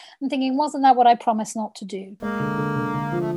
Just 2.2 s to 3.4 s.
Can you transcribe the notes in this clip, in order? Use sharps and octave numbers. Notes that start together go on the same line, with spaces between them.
G#3 A#3
D3
D3
D3
D3
F3
A3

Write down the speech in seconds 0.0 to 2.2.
and thinking, wasn't that what I promised not to do?